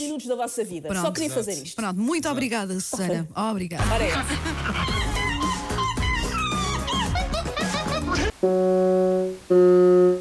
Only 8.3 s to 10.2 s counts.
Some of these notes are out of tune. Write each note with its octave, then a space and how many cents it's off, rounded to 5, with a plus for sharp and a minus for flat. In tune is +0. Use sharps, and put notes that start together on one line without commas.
F#3 +5
F#3 -45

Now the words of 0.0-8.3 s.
minutos da vossa vida. Só Pronto. queria Exato. fazer isto. Pronto, muito obrigada, Susana. Obrigada. Ora é!